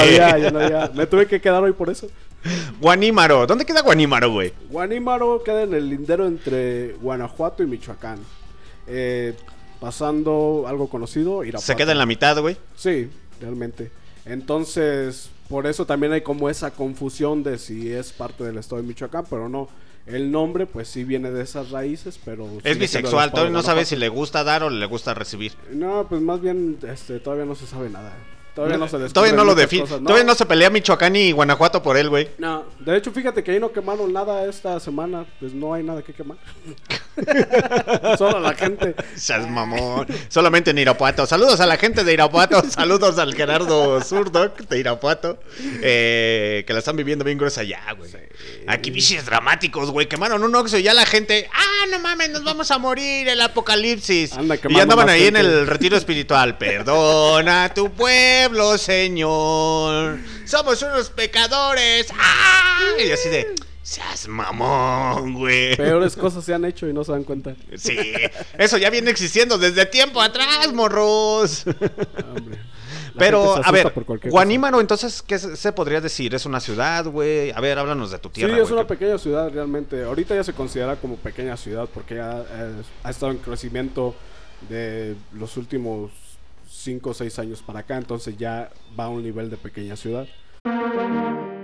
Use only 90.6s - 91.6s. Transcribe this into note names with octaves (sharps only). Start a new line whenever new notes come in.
A#3 B3
B3
G3
D#3
G3
G3